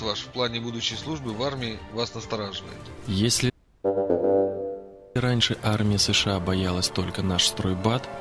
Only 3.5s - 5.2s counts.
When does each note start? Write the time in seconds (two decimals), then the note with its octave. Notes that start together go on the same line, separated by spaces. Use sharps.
3.84 G2
3.97 G2
4.09 F2
4.23 G2